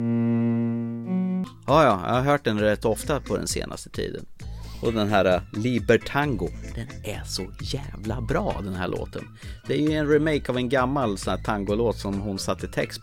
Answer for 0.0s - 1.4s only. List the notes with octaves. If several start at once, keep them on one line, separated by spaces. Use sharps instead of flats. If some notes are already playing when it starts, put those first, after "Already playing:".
Already playing: A#2
F#3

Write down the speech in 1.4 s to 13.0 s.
Ja, ja, jag har hört den rätt ofta på den senaste tiden. Och den här eh, Libertango, den är så jävla bra den här låten. Det är ju en remake av en gammal sån här tangolåt som hon satte text